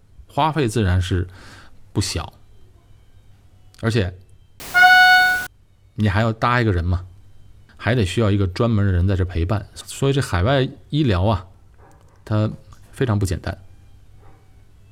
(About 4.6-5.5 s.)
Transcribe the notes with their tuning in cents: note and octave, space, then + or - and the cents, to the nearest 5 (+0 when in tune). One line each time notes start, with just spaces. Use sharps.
F#5 -10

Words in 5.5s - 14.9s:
你还要搭一个人嘛，还得需要一个专门的人在这陪伴，所以这海外医疗啊，它非常不简单。